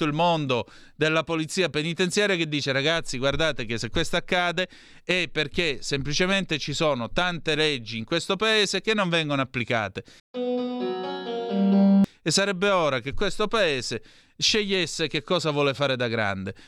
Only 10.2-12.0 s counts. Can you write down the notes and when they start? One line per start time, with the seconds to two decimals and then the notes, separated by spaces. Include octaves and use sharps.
10.34 B3
10.58 B3
10.80 F#3
11.04 C#4
11.26 A#3
11.49 G3
11.72 G3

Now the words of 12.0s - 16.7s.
E sarebbe ora che questo paese scegliesse che cosa vuole fare da grande.